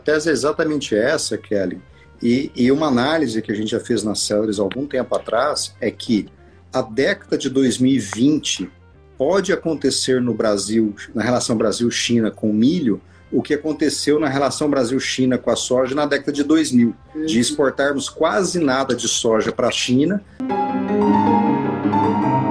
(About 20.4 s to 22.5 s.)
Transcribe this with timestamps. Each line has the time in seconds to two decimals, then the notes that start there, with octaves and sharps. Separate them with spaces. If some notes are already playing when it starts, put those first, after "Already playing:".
Already playing: C4
20.49 G3 G#5
20.69 C4
20.88 G#3
21.01 A#5
21.07 G#2
21.14 A5
21.26 A#3 G#5
21.46 C#3
21.64 G3
21.83 G#2
21.93 A5
22.03 A3 A#5
22.22 C3 A#5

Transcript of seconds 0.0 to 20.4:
tese é exatamente essa, Kelly. E, e uma análise que a gente já fez na Celeris algum tempo atrás é que a década de 2020 pode acontecer no Brasil, na relação Brasil-China com milho, o que aconteceu na relação Brasil-China com a soja na década de 2000, uhum. de exportarmos quase nada de soja para a China,